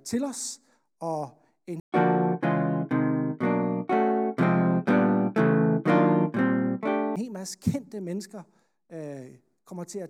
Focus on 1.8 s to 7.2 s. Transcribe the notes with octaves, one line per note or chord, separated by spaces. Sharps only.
D3 F3 A#3 D4 F#4
C#3 E3 G#3 C#4 F4
C3 D#3 G#3
B2 F#3 A#3 D4
A3 C#4 F#4
C3 F3 G#3 C4
A#2 G3 B3 D4
C#3 E3 A3
D#3 F#3 A#3 D4 F4
A#2 G3 C4
A3 D4 G4